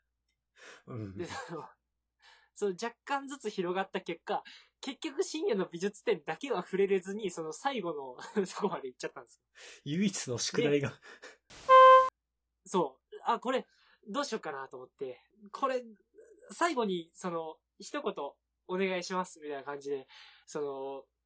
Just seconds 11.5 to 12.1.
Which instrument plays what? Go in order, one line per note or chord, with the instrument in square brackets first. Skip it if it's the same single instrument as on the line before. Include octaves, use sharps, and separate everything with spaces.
[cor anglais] C5